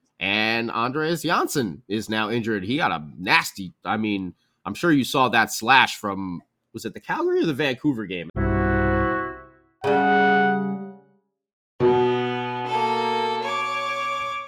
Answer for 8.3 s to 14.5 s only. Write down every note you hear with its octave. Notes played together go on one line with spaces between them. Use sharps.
B1 G2 C3 E4 F#4
C#3 G3 F#5
B2 B3
A#3 A4
C#5 D6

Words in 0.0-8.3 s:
and Andreas Johnsson is now injured. He got a nasty. I mean, I'm sure you saw that slash from was it the Calgary or the Vancouver game?